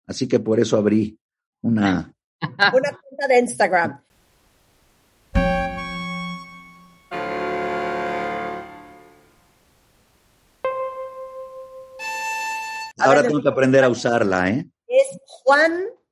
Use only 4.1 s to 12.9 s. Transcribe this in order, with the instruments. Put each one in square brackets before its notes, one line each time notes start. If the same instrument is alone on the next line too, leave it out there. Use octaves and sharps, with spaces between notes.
[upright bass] F3 C4 [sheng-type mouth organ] C#5 G5
[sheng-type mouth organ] C#6
[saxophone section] D2 A2 F3 F#3 F5
[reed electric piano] C5
[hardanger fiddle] A5